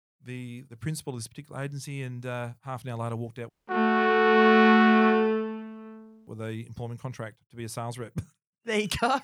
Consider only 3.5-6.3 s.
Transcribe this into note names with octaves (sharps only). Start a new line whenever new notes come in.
A3 F#4